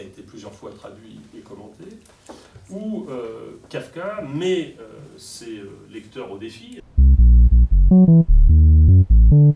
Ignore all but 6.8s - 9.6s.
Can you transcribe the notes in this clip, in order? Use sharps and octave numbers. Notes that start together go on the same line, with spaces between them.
C2
A#1
A#1
F#1
F#3
E3
D1
D#2
F#2
A1
D3